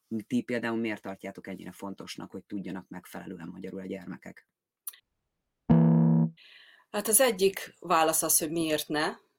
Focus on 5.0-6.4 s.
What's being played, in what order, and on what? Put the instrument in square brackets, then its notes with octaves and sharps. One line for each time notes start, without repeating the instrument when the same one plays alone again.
[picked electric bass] E3 A#3